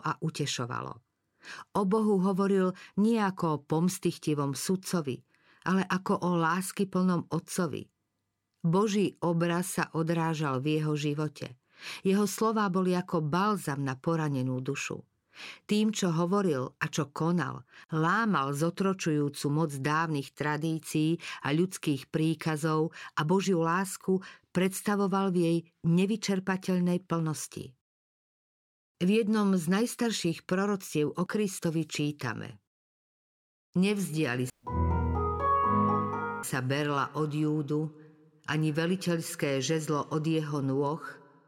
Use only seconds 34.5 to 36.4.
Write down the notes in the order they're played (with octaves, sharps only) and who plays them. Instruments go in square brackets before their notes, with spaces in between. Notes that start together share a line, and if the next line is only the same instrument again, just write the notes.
[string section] E2 B2 F#3 [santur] B4
[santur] A#4
G#4
C#5
[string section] G#2 D#3 G#3 B3 [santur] B4
[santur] G#4
A#4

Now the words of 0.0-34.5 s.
a utešovalo. O Bohu hovoril nie ako o pomstichtivom sudcovi, ale ako o láskyplnom otcovi– Boží obraz sa odrážal v jeho živote. Jeho slová boli ako balzam na poranenú dušu. Tým, čo hovoril a čo konal, lámal zotročujúcu moc dávnych tradícií a ľudských príkazov a Božiu lásku predstavoval v jej nevyčerpateľnej plnosti. V jednom z najstarších proroctiev o Kristovi čítame Nevzdiali